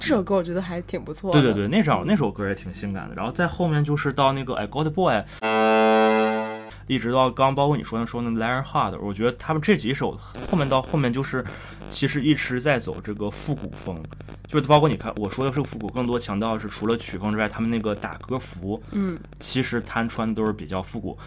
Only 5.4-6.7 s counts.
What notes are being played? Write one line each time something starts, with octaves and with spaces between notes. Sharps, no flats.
A2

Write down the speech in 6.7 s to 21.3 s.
一直到刚包括你说的说那 Lion Heart，我觉得他们这几首 后面到后面就是其实一直在走这个复古风，就是包括你看我说的是复古，更多强调的是除了曲风之外，他们那个打歌服，嗯，其实他穿的都是比较复古。